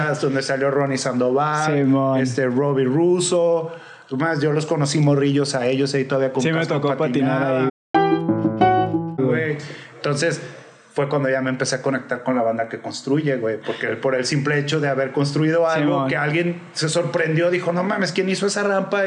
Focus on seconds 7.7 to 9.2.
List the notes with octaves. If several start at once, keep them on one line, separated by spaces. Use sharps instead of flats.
E3 G4 G5
E3
A2
A2
A2 F#4 F#5
E3
E3